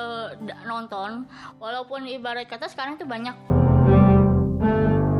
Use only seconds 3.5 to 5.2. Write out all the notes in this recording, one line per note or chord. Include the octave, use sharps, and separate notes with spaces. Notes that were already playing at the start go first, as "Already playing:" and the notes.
Already playing: F1 E2 C3
G3
G1 G2 A3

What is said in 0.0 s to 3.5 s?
da- nonton, walaupun ibarat kata sekarang itu banyak